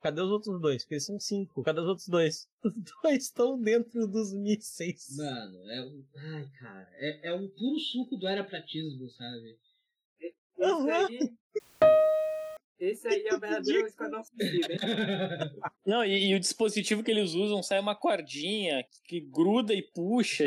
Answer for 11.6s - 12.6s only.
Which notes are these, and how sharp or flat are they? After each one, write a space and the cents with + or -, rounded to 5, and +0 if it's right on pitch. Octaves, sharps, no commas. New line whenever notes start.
D#5 +5